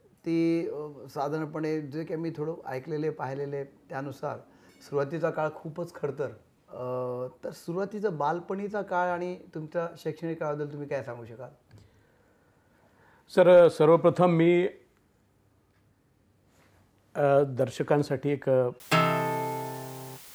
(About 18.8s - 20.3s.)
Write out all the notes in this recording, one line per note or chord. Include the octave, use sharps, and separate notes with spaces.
C3 E3 A4 D#5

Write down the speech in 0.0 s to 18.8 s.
ती साधारणपणे जे काही मी थोडं ऐकलेले पाहिलेले त्यानुसार सुरुवातीचा काळ खूपच खडतर. तर सुरुवातीचा बालपणीचा काळ आणि तुमच्या शैक्षणिक काळाबद्दल तुम्ही काय सांगू शकाल? सर सर्वप्रथम मी दर्शकांसाठी एक